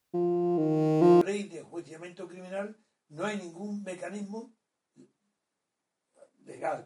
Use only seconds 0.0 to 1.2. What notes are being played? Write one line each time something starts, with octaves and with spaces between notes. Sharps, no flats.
F3
D#3
F3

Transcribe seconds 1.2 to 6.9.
ley de enjuiciamiento criminal no hay ningún mecanismo legal,